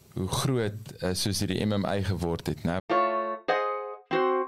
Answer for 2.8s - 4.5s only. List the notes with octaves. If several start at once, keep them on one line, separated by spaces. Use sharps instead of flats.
A3 F4 C#5
G#4 C5 D#5 F#5
C4 F#4 C5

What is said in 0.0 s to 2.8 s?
hoe groot uh, soos hierdie MMA geword het, né?